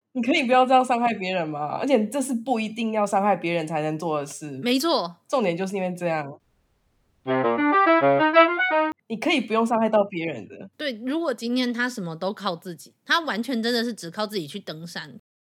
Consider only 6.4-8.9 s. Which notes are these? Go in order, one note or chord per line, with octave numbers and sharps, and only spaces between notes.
C3
A#2
D4
G4
E4
C#3
D#4
E4
F4
F#5
D#4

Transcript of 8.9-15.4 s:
你可以不用伤害到别人的。对，如果今天他什么都靠自己，他完全真的是只靠自己去登山。